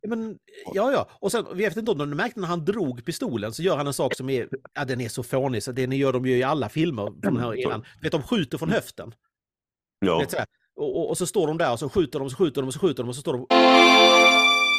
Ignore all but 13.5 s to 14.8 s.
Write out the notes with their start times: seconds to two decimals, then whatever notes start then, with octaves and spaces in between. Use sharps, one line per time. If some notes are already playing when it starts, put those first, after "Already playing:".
Already playing: A3 C4 F4
13.73 D6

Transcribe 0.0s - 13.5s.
Ja, men, ja, ja. Och sen, vi vet inte om du märkte när han drog pistolen så gör han en sak som är, ja den är så fånig, så den gör de ju i alla filmer från den här eran. Du vet, de skjuter från höften. Ja. Och, och, och, så står de där och så skjuter de, så skjuter de, så skjuter de och så står de.